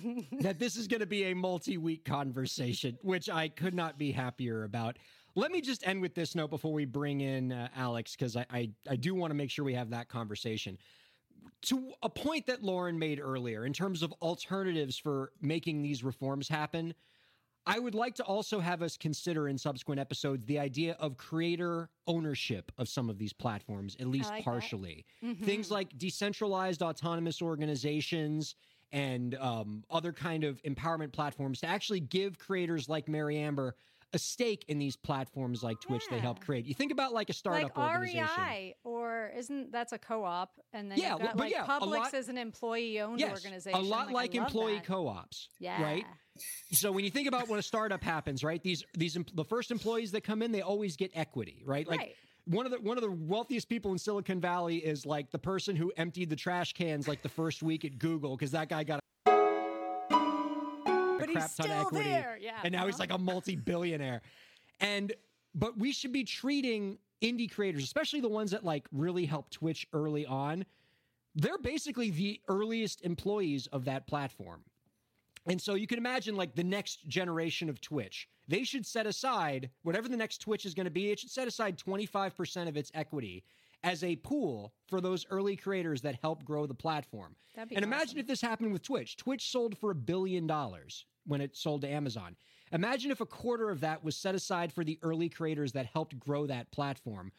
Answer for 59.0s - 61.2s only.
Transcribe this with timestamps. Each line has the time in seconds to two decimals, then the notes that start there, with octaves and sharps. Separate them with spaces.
59.26 E4 G#4 C#5 F#5
60.10 D4 D#4 D#5 B5
60.86 F#4 G#5